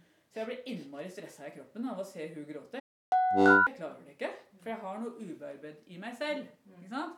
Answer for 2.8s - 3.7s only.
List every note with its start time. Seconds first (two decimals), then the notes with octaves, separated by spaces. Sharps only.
3.12 F#5
3.33 G2
3.46 B5 F6 F#6